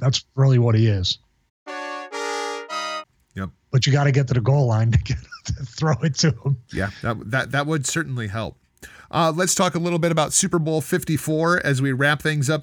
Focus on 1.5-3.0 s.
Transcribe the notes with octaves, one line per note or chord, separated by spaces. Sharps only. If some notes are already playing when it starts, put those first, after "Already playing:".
D4 F#4 C#5
D4 G#4 A#4
G3 D#4 D#5 F5 B5 D#6